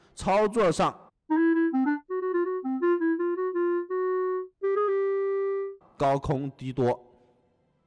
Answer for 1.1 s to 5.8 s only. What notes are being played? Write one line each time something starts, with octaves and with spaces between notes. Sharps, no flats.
D#4
E4
E4
C4
D4
F#4
F#4
F4
F#4
C4
F4
E4
F4
F#4
F4
F#4
G4
G#4
G4